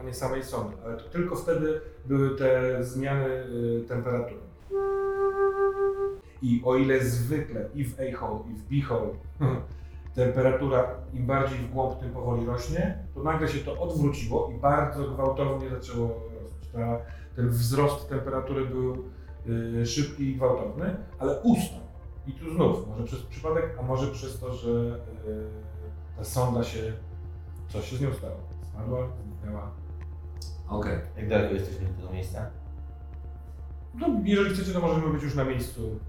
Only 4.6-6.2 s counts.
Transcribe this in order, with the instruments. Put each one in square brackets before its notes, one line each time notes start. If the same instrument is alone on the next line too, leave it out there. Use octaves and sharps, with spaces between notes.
[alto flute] G4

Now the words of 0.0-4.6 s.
nie samej sondy, ale to tylko wtedy były te zmiany y, temperatury.